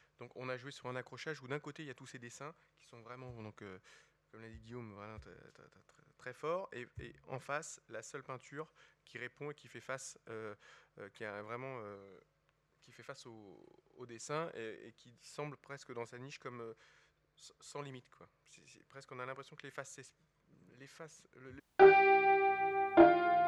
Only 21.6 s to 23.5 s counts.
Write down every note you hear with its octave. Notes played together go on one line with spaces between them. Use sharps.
G4
F4